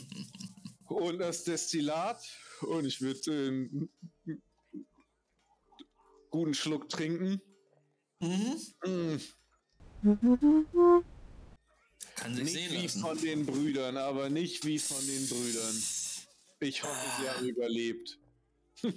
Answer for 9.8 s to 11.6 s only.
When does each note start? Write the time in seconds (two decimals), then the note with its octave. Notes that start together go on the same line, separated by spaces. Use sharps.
10.03 G#3
10.22 A#3
10.27 B3
10.42 D4
10.51 D#4
10.75 F4